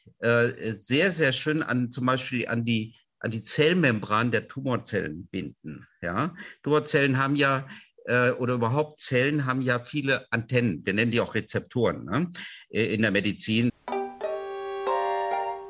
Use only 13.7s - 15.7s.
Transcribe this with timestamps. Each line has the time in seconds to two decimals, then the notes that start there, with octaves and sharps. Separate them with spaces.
13.88 B3 G4
14.21 G4 A4 C#5 D#5
14.87 C5 D5 F5 A#5
15.31 A#4 G5